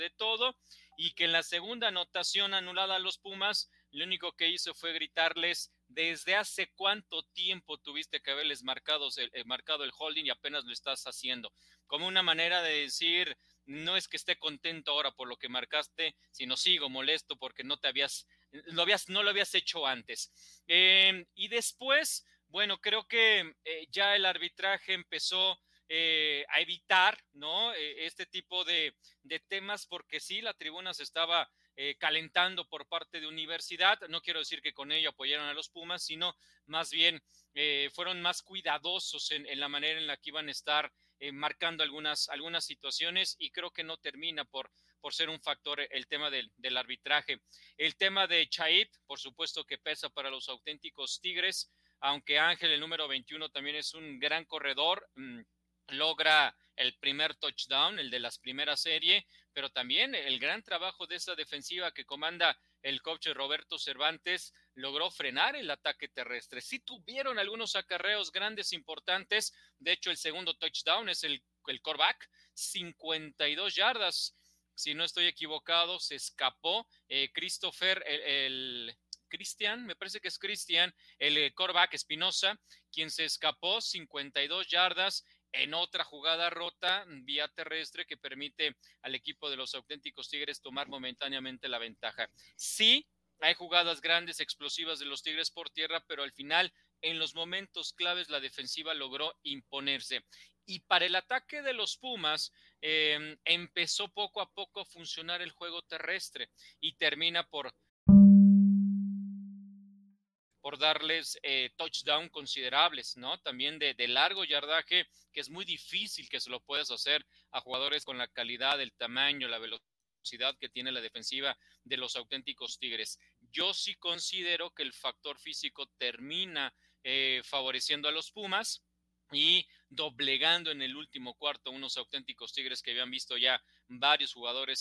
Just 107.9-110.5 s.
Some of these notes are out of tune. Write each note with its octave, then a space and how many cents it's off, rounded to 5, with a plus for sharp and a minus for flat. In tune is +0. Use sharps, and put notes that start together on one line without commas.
G3 +25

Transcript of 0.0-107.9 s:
de todo y que en la segunda anotación anulada a los Pumas, lo único que hizo fue gritarles desde hace cuánto tiempo tuviste que haberles marcado el, eh, el holding y apenas lo estás haciendo, como una manera de decir no es que esté contento ahora por lo que marcaste, sino sigo molesto porque no te habías, lo habías, no lo habías hecho antes. Eh, y después, bueno, creo que eh, ya el arbitraje empezó eh, a evitar, ¿no? Eh, este tipo de, temas porque sí, la tribuna se estaba calentando por parte de universidad. No quiero decir que con ello apoyaron a los Pumas, sino más bien fueron más cuidadosos en, la manera en la que iban a estar marcando algunas, algunas situaciones y creo que no termina por, por ser un factor el tema del, del arbitraje. El tema de Chaip, por supuesto que pesa para los auténticos Tigres aunque Ángel, el número 21, también es un gran corredor, mm, logra el primer touchdown, el de las primeras serie, pero también el gran trabajo de esa defensiva que comanda el coach Roberto Cervantes logró frenar el ataque terrestre. Sí tuvieron algunos acarreos grandes importantes, de hecho el segundo touchdown es el, el coreback, 52 yardas, si no estoy equivocado, se escapó eh, Christopher, el Cristian, me parece que es Cristian, el eh, coreback Espinosa, quien se escapó 52 yardas en otra jugada rota vía terrestre que permite al equipo de los auténticos Tigres tomar momentáneamente la ventaja. Sí, hay jugadas grandes, explosivas de los Tigres por tierra, pero al final, en los momentos claves, la defensiva logró imponerse. Y para el ataque de los Pumas, eh, empezó poco a poco a funcionar el juego terrestre y termina por